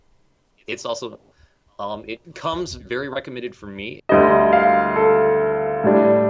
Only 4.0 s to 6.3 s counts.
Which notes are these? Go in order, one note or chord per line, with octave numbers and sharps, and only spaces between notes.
D2 D3 G3 D#5
F5
A4
A2 G3 D4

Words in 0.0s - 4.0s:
it's also um, it comes very recommended for me.